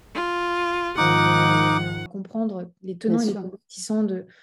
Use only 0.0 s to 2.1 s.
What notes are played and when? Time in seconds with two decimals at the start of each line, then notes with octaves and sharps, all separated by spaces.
0.14 F4
0.98 G#2 D#3 F3 D#4 F#5 D6